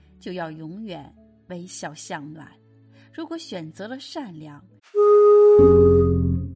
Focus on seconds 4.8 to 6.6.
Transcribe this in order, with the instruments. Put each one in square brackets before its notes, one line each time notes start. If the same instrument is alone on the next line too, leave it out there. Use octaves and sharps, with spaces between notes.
[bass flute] G#4
[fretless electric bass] F1 C3 C#4